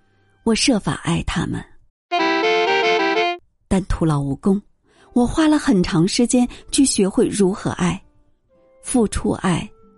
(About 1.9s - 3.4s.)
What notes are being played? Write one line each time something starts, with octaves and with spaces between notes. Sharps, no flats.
F4
E4 G4
F4 A4
G4 A#4
F4 A4
E4 G4
F4 A4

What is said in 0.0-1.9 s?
我设法爱他们，